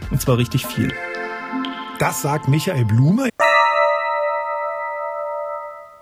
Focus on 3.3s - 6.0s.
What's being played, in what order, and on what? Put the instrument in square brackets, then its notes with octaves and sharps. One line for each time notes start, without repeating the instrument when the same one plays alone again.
[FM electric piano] D5 E5 A#5 D#6 E6 B6